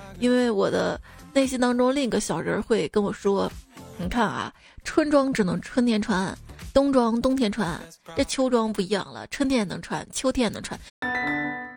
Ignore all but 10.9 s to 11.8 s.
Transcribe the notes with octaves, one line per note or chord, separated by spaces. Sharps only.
B3 A6
B6
D3 A6
B3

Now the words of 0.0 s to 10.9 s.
因为我的内心当中另一个小人会跟我说：“你看啊，春装只能春天穿。”冬装冬天穿，这秋装不一样了，春天也能穿，秋天也能穿。